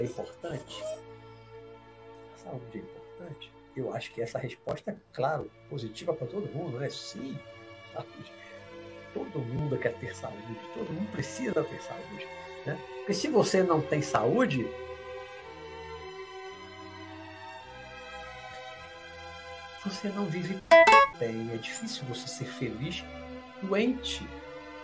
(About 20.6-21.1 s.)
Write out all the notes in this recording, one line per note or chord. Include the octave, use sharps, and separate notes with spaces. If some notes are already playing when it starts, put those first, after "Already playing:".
E4
A4
C#5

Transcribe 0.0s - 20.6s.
é importante? Saúde é importante? Eu acho que essa resposta é, claro, positiva para todo mundo, né? Sim, saúde. Todo mundo quer ter saúde, todo mundo precisa ter saúde. Né? Porque se você não tem saúde, você não vive